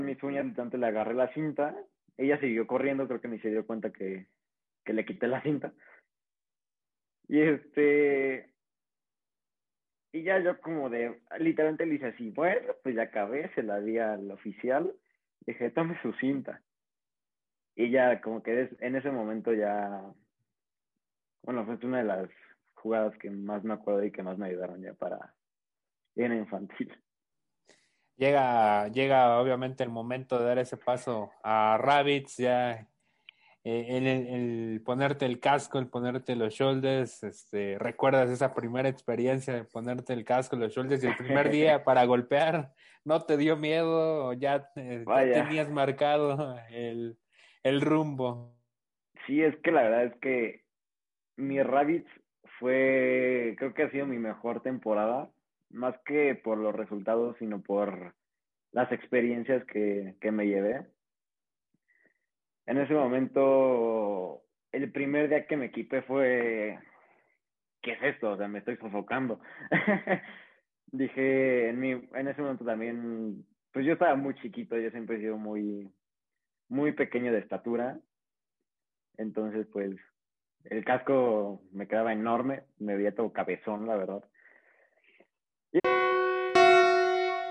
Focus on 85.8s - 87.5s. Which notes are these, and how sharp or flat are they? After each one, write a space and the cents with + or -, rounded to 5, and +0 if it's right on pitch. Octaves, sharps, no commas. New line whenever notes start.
F#4 +0 B4 +45
F#4 -10 F5 -30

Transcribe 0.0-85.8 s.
mis uñas tanto le agarré la cinta. Ella siguió corriendo, creo que ni se dio cuenta que, que le quité la cinta. Y este. Y ya yo como de, literalmente le hice así, bueno, pues ya acabé, se la di al oficial, dije, tome su cinta. Y ya como que en ese momento ya, bueno, fue una de las jugadas que más me acuerdo y que más me ayudaron ya para en infantil. Llega, llega obviamente el momento de dar ese paso a Rabbits, ya eh, el, el, ponerte el casco, el ponerte los shoulders, este, recuerdas esa primera experiencia de ponerte el casco, los shoulders y el primer día para golpear, ¿no te dio miedo? ¿Ya, eh, ya tenías marcado el, el rumbo? Sí, es que la verdad es que mi Rabbits fue, creo que ha sido mi mejor temporada, más que por los resultados, sino por las experiencias que, que me llevé. En ese momento, el primer día que me equipé fue, ¿qué es esto? O sea, me estoy sofocando. Dije, en, mi, en ese momento también, pues yo estaba muy chiquito, yo siempre he sido muy, muy pequeño de estatura. Entonces, pues, el casco me quedaba enorme, me veía todo cabezón, la verdad. Y